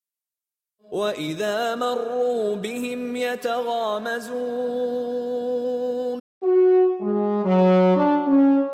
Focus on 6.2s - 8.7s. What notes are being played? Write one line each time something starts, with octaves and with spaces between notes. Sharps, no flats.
F#4
G#3
F#3
D4
C#4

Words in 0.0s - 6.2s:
وإذا مروا بهم يتغامزون